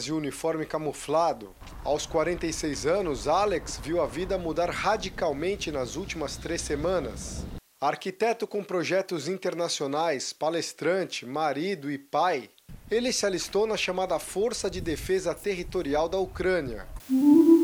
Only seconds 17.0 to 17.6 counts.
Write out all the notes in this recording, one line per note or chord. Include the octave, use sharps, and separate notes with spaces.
C4
D4
E4
E4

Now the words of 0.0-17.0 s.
e o uniforme camuflado. Aos 46 anos, Alex viu a vida mudar radicalmente nas últimas três semanas. Arquiteto com projetos internacionais, palestrante, marido e pai, ele se alistou na chamada Força de Defesa Territorial da Ucrânia